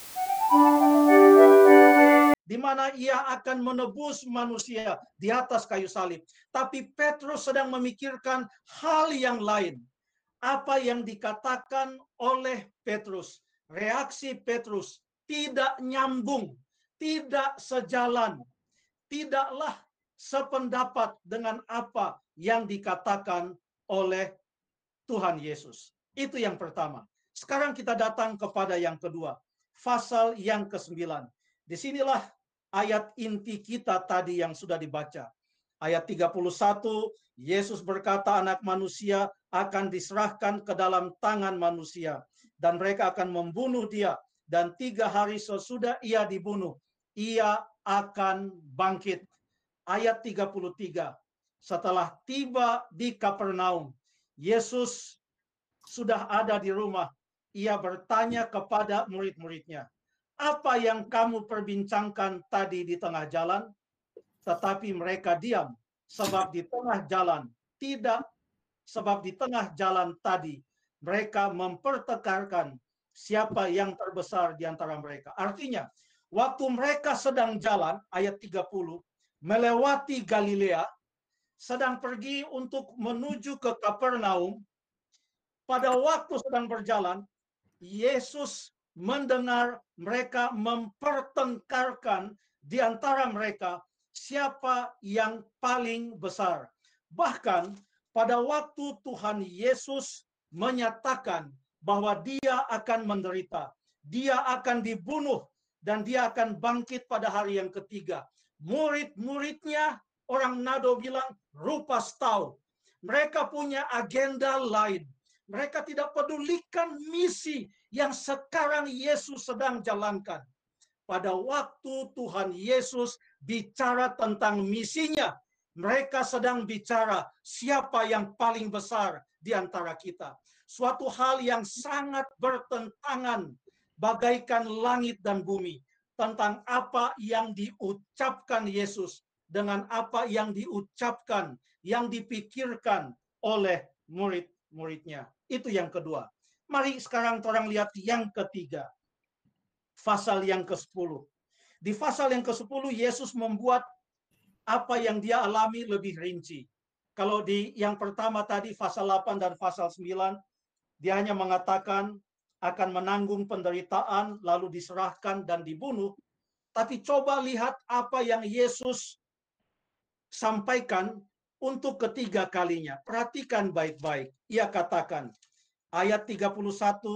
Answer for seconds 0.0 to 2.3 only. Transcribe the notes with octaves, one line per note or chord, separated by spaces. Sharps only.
F#5
G5
A5
D4 G5 B5
F#5 A5
D4 E5 G5
E5
G4 D5 F#5
B4 E5
D4 D5 F#5
D4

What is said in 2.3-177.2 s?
di mana ia akan menebus manusia di atas kayu salib. Tapi Petrus sedang memikirkan hal yang lain. Apa yang dikatakan oleh Petrus, reaksi Petrus tidak nyambung, tidak sejalan, tidaklah sependapat dengan apa yang dikatakan oleh Tuhan Yesus. Itu yang pertama. Sekarang kita datang kepada yang kedua. Pasal yang ke-9. Di sinilah ayat inti kita tadi yang sudah dibaca. Ayat 31, Yesus berkata anak manusia akan diserahkan ke dalam tangan manusia. Dan mereka akan membunuh dia. Dan tiga hari sesudah ia dibunuh, ia akan bangkit ayat 33. Setelah tiba di Kapernaum, Yesus sudah ada di rumah. Ia bertanya kepada murid-muridnya, "Apa yang kamu perbincangkan tadi di tengah jalan?" Tetapi mereka diam, sebab di tengah jalan tidak sebab di tengah jalan tadi mereka mempertekarkan siapa yang terbesar di antara mereka. Artinya, waktu mereka sedang jalan, ayat 30, melewati Galilea, sedang pergi untuk menuju ke Kapernaum. Pada waktu sedang berjalan, Yesus mendengar mereka mempertengkarkan di antara mereka siapa yang paling besar. Bahkan pada waktu Tuhan Yesus menyatakan bahwa dia akan menderita, dia akan dibunuh, dan dia akan bangkit pada hari yang ketiga murid-muridnya orang Nado bilang rupa tahu. Mereka punya agenda lain. Mereka tidak pedulikan misi yang sekarang Yesus sedang jalankan. Pada waktu Tuhan Yesus bicara tentang misinya, mereka sedang bicara siapa yang paling besar di antara kita. Suatu hal yang sangat bertentangan bagaikan langit dan bumi tentang apa yang diucapkan Yesus dengan apa yang diucapkan, yang dipikirkan oleh murid-muridnya. Itu yang kedua. Mari sekarang orang lihat yang ketiga. Pasal yang ke-10. Di pasal yang ke-10 Yesus membuat apa yang dia alami lebih rinci. Kalau di yang pertama tadi pasal 8 dan pasal 9 dia hanya mengatakan akan menanggung penderitaan lalu diserahkan dan dibunuh. Tapi coba lihat apa yang Yesus sampaikan untuk ketiga kalinya. Perhatikan baik-baik. Ia katakan ayat 31